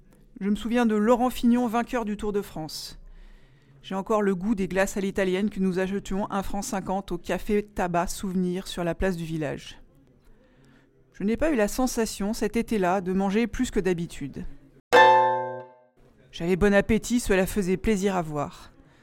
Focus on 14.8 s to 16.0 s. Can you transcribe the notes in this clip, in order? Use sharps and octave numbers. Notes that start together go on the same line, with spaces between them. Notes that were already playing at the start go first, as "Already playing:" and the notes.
B2 C5 A5